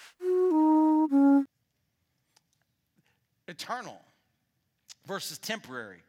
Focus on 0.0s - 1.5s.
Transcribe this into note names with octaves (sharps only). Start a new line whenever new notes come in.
F#4
D#4
C#4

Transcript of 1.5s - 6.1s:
Eternal versus temporary.